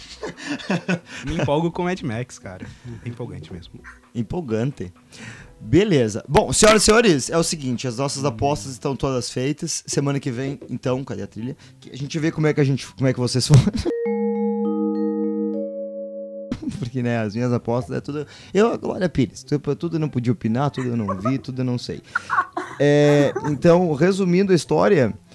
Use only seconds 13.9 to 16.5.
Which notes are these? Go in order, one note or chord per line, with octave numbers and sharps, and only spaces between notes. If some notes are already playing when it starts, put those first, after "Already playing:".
Already playing: A#4
G#3
G#3
D#4
A#4
G#3
C#5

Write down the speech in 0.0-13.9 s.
Me empolgo com Mad Max, cara. É empolgante mesmo. Empolgante. Beleza. Bom, senhoras e senhores, é o seguinte, as nossas apostas estão todas feitas. Semana que vem, então, cadê a trilha? A gente vê como é que a gente, como é que vocês foram,